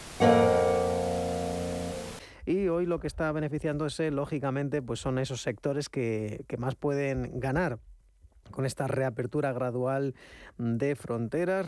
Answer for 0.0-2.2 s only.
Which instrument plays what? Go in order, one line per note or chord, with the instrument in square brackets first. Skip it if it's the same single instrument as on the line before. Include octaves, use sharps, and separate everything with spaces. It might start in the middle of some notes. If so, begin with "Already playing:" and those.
[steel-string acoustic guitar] F2 G#3 A#3 F#5